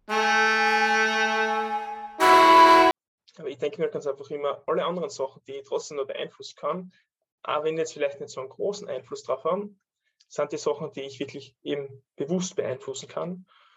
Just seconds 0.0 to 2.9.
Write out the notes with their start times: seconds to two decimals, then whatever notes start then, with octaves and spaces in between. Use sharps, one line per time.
0.10 A3 G#5
2.21 E4 F#4 B5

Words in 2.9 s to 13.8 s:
Aber ich denke mir ganz einfach immer, alle anderen Sachen, die ich trotzdem noch beeinflussen kann, auch wenn jetzt vielleicht nicht so einen großen Einfluss drauf haben, sind die Sachen, die ich wirklich eben bewusst beeinflussen kann.